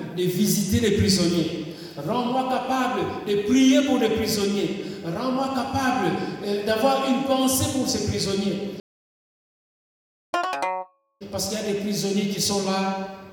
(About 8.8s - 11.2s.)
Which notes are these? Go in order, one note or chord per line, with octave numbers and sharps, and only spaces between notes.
F4
F#4
C#3
F#3